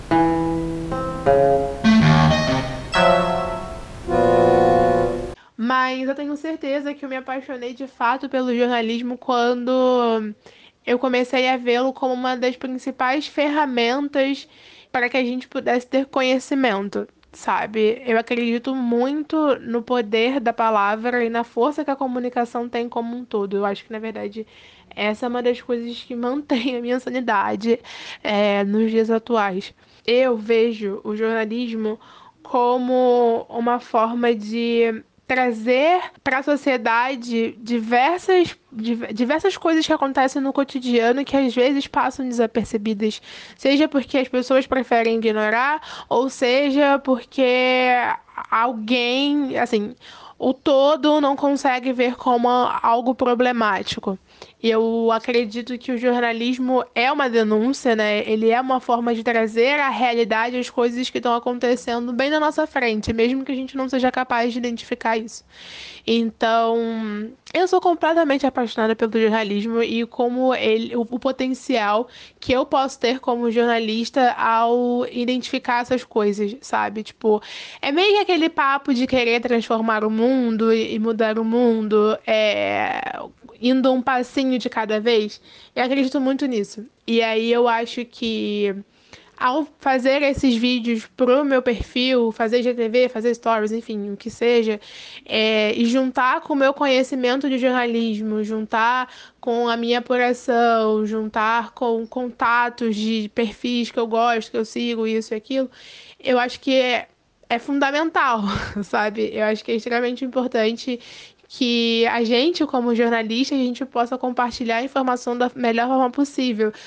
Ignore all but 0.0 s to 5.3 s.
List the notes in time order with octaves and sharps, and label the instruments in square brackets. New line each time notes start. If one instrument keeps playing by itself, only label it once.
[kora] E3
C4
C#3
[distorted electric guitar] A3
D#2
D#5
C3
[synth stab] F3 F#3 E5 E7
[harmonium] A#2 F3 B3 F4 F#4